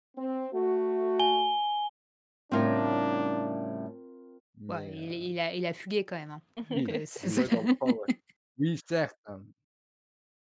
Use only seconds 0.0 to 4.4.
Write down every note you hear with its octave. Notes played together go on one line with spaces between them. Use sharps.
C4
A3 F#4
G#5 G7
A2 C#3 G3 C4 D4 F4 A#4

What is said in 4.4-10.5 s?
Ouais, Mais il a il a fugué quand même, hein, oui, heu, c'est oui, Ouais, dans le 3, ouais. oui, certes, hein,